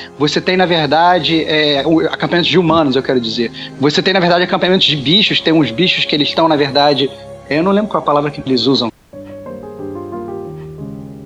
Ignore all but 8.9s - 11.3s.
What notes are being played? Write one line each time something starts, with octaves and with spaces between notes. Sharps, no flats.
G2 C#5
C#5
G3 A#3 C5
G#4
G2 G4
F4
G3 A#3 F4
G4
D#2
C#3 G#3